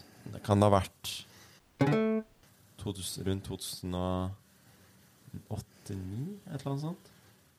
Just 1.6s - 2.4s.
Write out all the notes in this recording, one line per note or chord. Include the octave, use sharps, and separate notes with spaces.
C#3
D3
A3